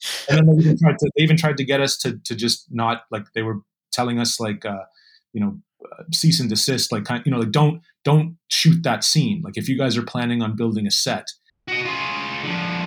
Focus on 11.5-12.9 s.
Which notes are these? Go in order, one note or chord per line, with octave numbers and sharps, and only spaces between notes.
F#4 D#5
F4 G#4
D3 F3